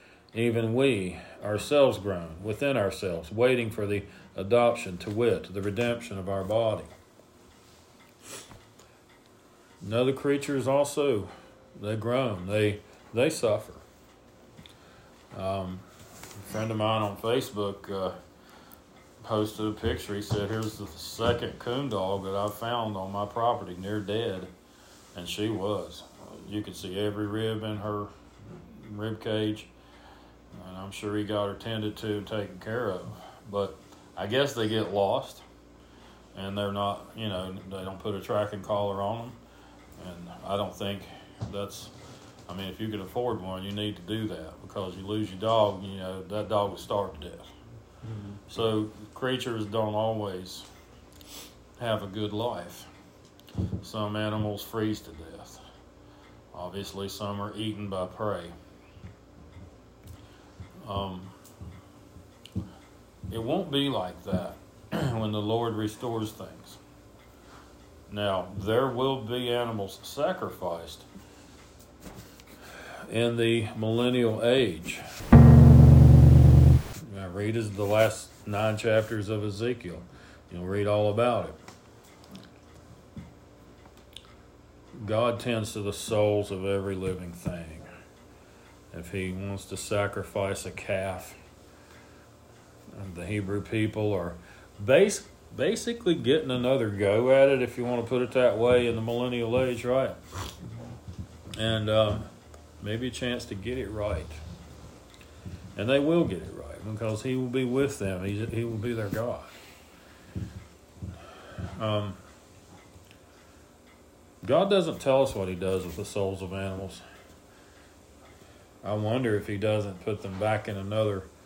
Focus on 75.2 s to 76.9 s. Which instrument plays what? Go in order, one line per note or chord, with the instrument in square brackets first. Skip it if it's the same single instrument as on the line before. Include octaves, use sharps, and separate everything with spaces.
[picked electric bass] D#2 B2 D3 A#3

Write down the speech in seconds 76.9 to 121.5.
Now, read is the last nine chapters of Ezekiel. You'll read all about it. God tends to the souls of every living thing. If He wants to sacrifice a calf, the Hebrew people are basically getting another go at it, if you want to put it that way, in the millennial age, right? And uh, maybe a chance to get it right. And they will get it because He will be with them, He, he will be their God. Um, God doesn't tell us what He does with the souls of animals. I wonder if He doesn't put them back in another